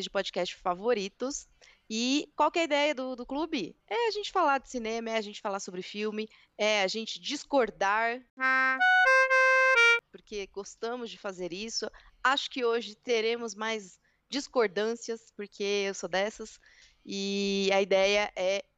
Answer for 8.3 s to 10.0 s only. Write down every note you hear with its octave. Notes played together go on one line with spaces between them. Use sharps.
C4
F#5
C5
C5
A#4